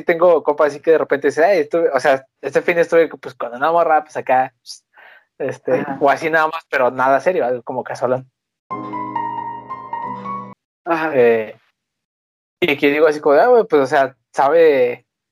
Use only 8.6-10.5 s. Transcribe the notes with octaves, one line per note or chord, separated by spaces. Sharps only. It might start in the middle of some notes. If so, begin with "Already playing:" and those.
B2 G#3 C4 D#4 C6
B5
A#5
A#5
C6
A#5
B2 G3 B3 B5
C#6